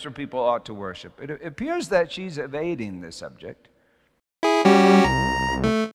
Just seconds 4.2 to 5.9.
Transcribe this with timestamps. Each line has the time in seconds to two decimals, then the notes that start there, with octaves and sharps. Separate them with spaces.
4.43 E4 G#4
4.65 G3 C#4 F#4 G4
5.04 C2 A#5
5.64 A3